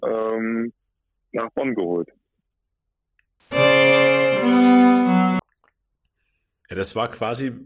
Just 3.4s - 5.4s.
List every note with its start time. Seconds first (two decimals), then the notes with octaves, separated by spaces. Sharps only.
3.53 C#3 C5 D5
4.36 G3 B3
5.05 F#3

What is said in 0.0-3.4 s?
ähm, nach Bonn geholt.